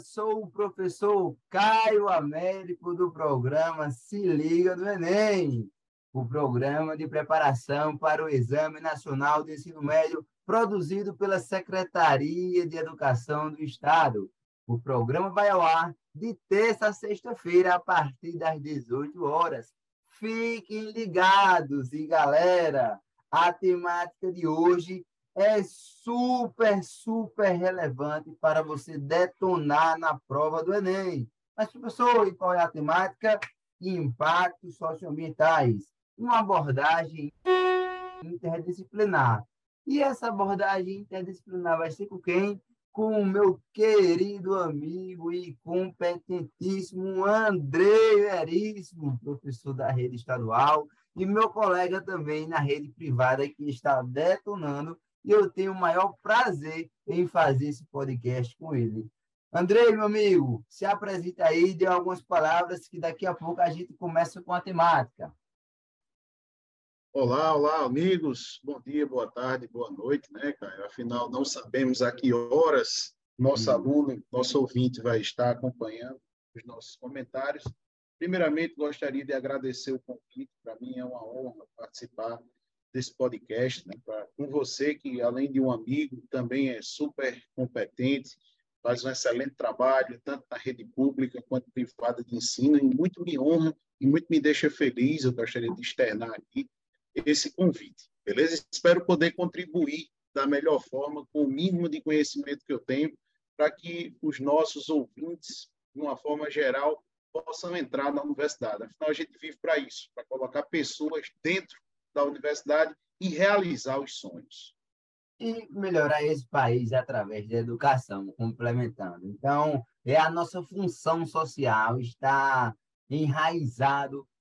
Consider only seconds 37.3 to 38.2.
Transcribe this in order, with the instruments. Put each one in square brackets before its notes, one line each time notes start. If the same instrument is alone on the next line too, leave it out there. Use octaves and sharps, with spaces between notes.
[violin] F#4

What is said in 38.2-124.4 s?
interdisciplinar. E essa abordagem interdisciplinar vai ser com quem? Com o meu querido amigo e competentíssimo André Veríssimo, professor da rede estadual, e meu colega também na rede privada que está detonando, e eu tenho o maior prazer em fazer esse podcast com ele. Andrei, meu amigo, se apresenta aí, dê algumas palavras que daqui a pouco a gente começa com a temática. Olá, olá, amigos. Bom dia, boa tarde, boa noite, né, Caio? Afinal, não sabemos a que horas nosso aluno, nosso ouvinte vai estar acompanhando os nossos comentários. Primeiramente, gostaria de agradecer o convite. Para mim é uma honra participar desse podcast, né, pra, com você, que além de um amigo, também é super competente, faz um excelente trabalho, tanto na rede pública quanto privada de ensino, e muito me honra e muito me deixa feliz. Eu gostaria de externar aqui esse convite, beleza? Espero poder contribuir da melhor forma, com o mínimo de conhecimento que eu tenho, para que os nossos ouvintes, de uma forma geral, possam entrar na universidade. Afinal, a gente vive para isso, para colocar pessoas dentro da universidade e realizar os sonhos. E melhorar esse país através da educação, complementando. Então, é a nossa função social, está enraizado